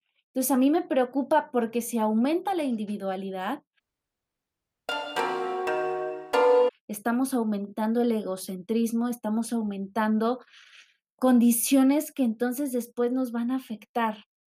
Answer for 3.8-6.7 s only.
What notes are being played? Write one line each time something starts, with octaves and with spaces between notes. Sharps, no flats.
D4 F5
F3 A#3 C4 F#4
D#3
B3 D4 F4 A#4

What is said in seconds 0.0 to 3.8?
Entonces a mí me preocupa porque si aumenta la individualidad,